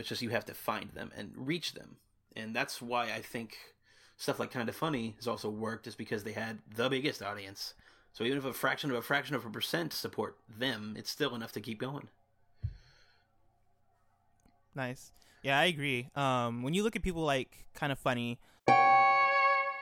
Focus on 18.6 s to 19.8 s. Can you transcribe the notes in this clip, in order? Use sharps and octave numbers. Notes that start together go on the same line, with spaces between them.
C#5 G5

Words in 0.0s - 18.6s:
It's just you have to find them and reach them. And that's why I think stuff like Kind of Funny has also worked is because they had the biggest audience. So even if a fraction of a fraction of a percent support them, it's still enough to keep going. Nice. Yeah, I agree. Um, when you look at people like kind of funny,